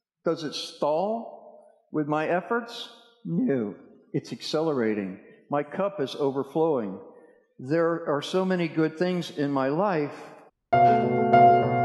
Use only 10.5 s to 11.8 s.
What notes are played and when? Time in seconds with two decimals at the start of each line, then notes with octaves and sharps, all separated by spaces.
10.73 B2 F5
10.88 A3
11.03 B2
11.18 A3
11.32 B2 F5
11.48 A3
11.62 B2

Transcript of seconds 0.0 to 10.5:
Does it stall with my efforts? No, it's accelerating. My cup is overflowing. There are so many good things in my life,